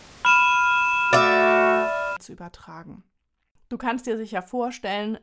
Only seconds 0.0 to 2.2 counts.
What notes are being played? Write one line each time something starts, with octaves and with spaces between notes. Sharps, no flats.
B5 F6 D#7 E7
A3 F#4 D5 E5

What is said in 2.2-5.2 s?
zu übertragen. Du kannst dir sicher vorstellen,